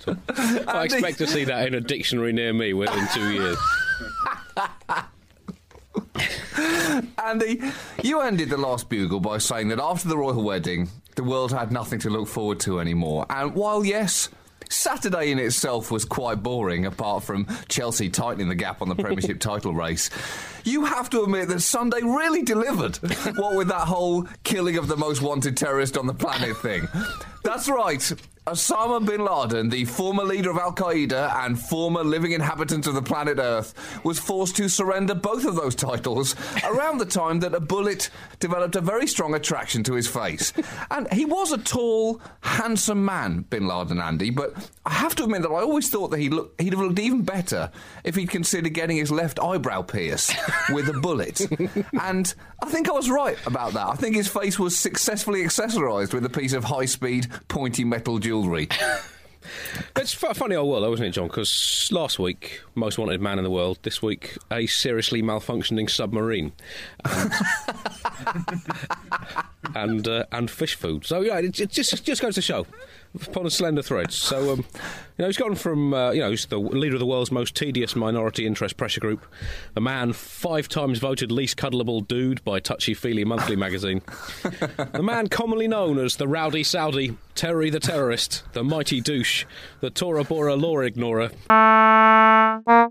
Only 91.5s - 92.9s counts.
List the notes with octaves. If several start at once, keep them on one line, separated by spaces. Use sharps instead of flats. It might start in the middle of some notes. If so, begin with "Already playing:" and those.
Already playing: A3
A#3